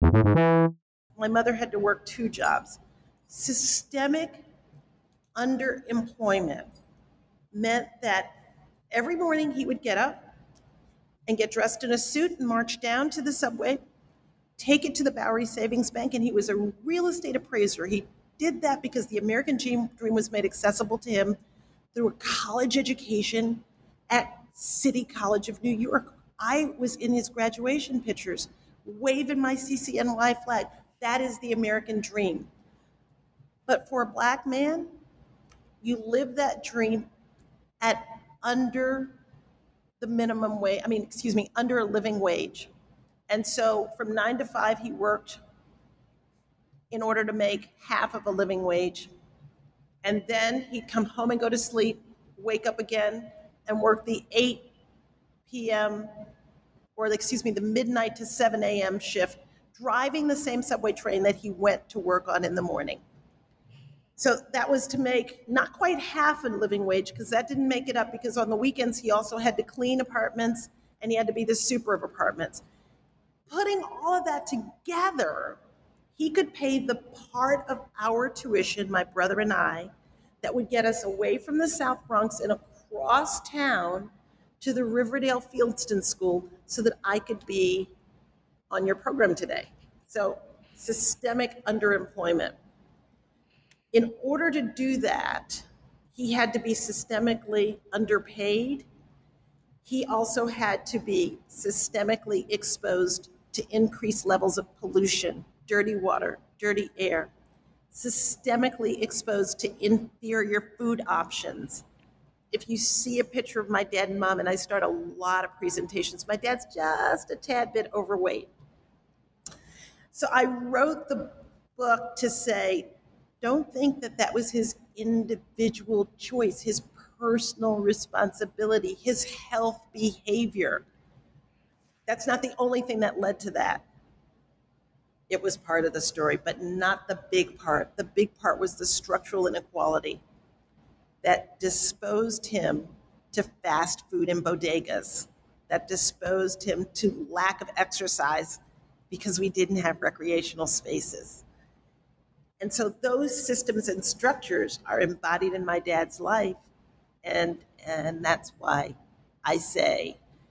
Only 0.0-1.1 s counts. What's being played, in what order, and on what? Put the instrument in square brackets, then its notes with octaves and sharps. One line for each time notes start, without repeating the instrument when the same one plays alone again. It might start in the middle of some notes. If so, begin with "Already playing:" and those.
[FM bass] E2
A2
G#2
E3